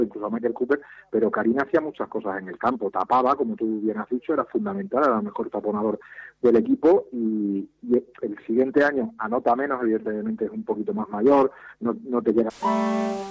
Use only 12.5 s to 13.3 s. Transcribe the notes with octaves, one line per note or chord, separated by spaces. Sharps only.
G3 A3 A#5 B5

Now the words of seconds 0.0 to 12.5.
incluso a Michael Cooper, pero Karim hacía muchas cosas en el campo. Tapaba, como tú bien has dicho, era fundamental, era el mejor taponador del equipo y, el siguiente año anota menos, evidentemente es un poquito más mayor, no, no te llega